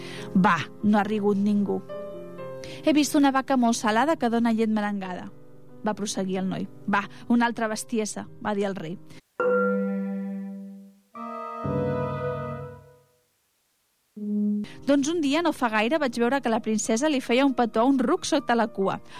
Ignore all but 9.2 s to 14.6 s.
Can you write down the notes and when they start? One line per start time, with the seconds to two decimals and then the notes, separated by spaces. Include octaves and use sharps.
9.40 G3 B4
11.15 A#3 D#5 E5 D6
11.64 D2 G2 C#3 B4
14.16 G#3